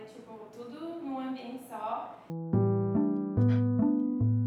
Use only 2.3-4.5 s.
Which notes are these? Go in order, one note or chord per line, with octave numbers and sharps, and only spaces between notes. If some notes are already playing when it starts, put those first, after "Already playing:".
Already playing: E3
A2 G3
A3 D4
A2 B3
A3 D4
A2